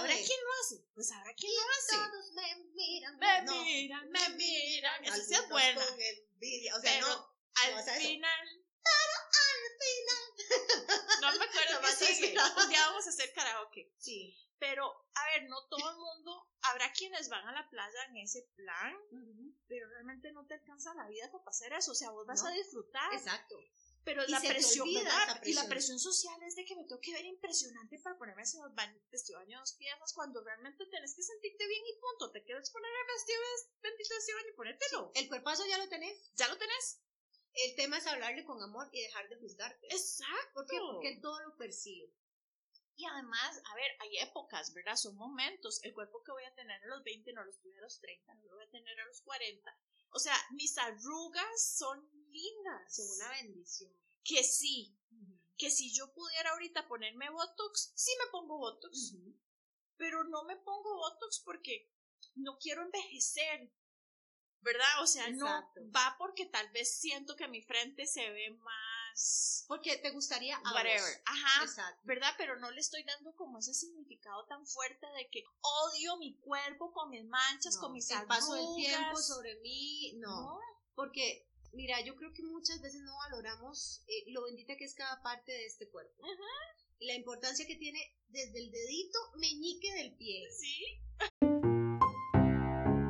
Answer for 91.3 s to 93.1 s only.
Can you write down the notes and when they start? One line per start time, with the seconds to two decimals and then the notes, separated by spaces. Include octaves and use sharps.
91.42 D4
91.63 A#2
92.01 C6
92.34 C2
92.85 C#2